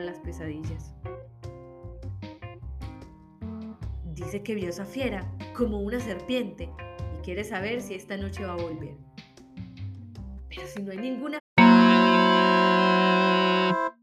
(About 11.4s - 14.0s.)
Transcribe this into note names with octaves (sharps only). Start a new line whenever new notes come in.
F#3 A#3 E4 C5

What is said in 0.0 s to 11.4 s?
las pesadillas. Dice que vio esa fiera como una serpiente y quiere saber si esta noche va a volver. Pero si no hay ninguna